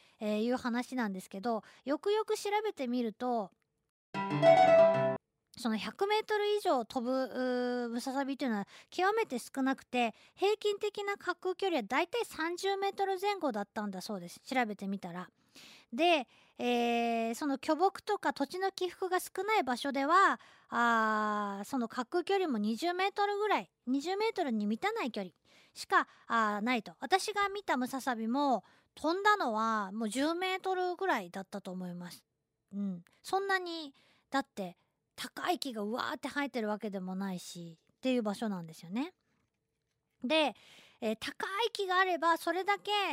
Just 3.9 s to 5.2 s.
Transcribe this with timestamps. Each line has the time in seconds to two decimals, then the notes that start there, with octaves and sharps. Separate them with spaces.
4.14 G3
4.30 D3
4.42 E5
4.46 F#2 F#5
4.57 F#5
4.62 F#2
4.67 E5
4.78 G3
4.94 C3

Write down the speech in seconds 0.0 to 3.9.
いう話なんですけど、よくよく調べてみると、